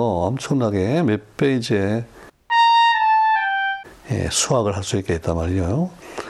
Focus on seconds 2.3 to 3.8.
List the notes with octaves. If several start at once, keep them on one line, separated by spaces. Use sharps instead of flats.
A#5
A5
G5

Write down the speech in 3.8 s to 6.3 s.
예, 수확을 할수 있게 했단 말이에요.